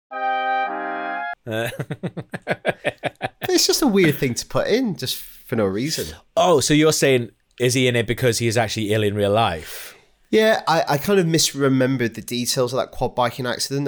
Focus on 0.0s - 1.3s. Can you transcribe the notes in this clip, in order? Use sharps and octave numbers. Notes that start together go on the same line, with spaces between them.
C4 G4 D#5 G5
G3 C4 D#4 G4 F5 G#5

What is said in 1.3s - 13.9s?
Uh. it's just a weird thing to put in just for no reason. Oh, so you're saying is he in it because he is actually ill in real life? Yeah, I, I kind of misremembered the details of that quad biking accident.